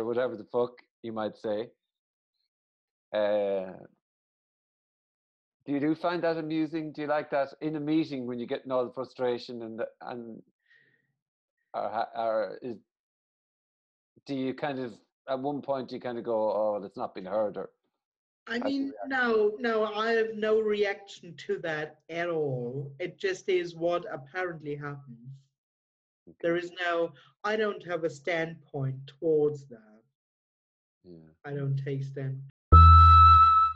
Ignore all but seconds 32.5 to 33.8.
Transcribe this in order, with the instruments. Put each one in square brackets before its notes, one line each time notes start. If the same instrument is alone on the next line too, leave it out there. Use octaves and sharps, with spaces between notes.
[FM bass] E2 [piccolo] E6